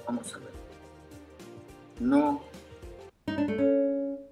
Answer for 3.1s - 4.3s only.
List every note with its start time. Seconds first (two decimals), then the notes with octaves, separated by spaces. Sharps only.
3.28 D#4
3.38 D4
3.48 A3
3.58 C#4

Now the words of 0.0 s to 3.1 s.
vamos a ver. No,